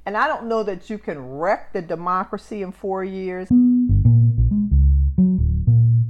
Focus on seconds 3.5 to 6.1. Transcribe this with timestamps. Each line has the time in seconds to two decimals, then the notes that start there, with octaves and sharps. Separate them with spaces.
3.51 B3
3.89 G1
4.05 A#2
4.38 A#1
4.51 G#3
4.71 C#2
5.18 F#3
5.38 D1
5.67 A#2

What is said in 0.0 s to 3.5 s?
And I don't know that you can wreck the democracy in four years.